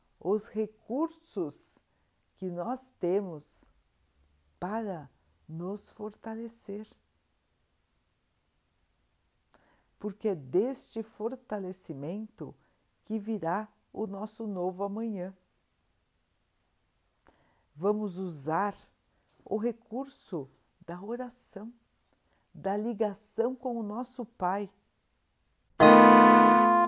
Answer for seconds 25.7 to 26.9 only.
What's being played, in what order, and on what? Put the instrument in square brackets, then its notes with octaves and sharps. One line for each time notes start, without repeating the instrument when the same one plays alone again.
[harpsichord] D#3 D#6 [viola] A3 B3 [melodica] F4